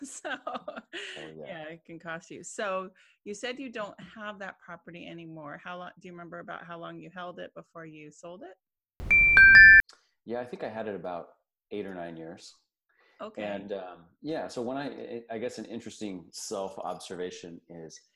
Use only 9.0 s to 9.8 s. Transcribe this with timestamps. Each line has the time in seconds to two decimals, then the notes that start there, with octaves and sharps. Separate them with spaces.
9.11 D7
9.37 G6
9.55 A6